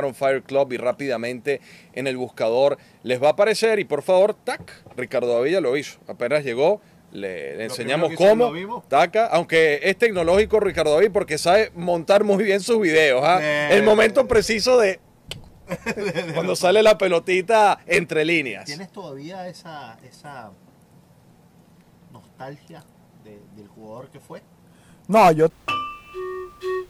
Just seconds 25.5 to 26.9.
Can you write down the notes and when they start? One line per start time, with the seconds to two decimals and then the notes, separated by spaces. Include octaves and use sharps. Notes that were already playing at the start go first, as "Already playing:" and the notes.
25.68 D6 E7 F#7
26.14 F#4
26.62 F#4